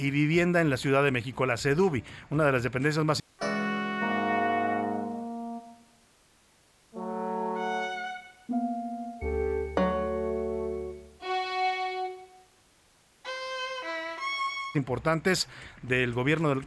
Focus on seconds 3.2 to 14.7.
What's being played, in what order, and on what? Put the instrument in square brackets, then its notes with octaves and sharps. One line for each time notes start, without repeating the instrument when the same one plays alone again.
[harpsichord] C#2 E3 D5 [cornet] F#4
[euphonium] G#2 [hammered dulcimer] A#3
[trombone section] F#3 A3
[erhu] F#5
[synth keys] A#3 B3 F5
[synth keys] D2 C#7 [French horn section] C#4 G4 A4
[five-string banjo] F#3 [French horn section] A3
[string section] F#4
[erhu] C5
E4
C#6